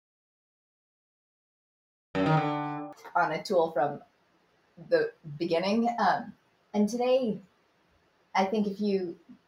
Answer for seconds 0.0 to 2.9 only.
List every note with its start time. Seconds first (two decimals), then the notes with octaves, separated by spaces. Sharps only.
2.15 F#2
2.26 D#3
2.37 D3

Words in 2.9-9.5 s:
on a tool from the beginning. Um, and today, I think if you,